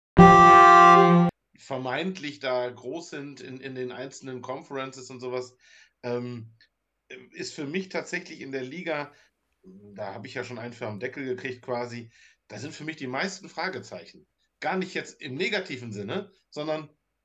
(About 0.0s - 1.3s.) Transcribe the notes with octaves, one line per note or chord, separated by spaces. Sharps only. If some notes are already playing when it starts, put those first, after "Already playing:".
F3 G4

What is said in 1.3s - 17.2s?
vermeintlich da groß sind in, in den einzelnen Conferences und sowas, ähm, ist für mich tatsächlich in der Liga, da habe ich ja schon einen für am Deckel gekriegt quasi, da sind für mich die meisten Fragezeichen. Gar nicht jetzt im negativen Sinne, sondern,